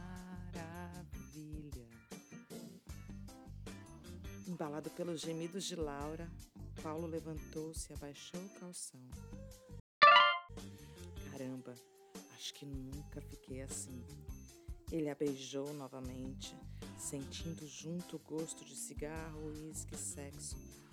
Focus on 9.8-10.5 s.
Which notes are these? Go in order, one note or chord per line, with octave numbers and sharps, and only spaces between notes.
D5 E5 F5 B5 C6